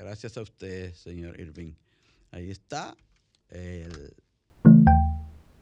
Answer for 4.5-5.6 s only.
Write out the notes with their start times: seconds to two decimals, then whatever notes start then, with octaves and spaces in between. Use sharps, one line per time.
4.65 C#3 E3 A3
4.87 D#2 G5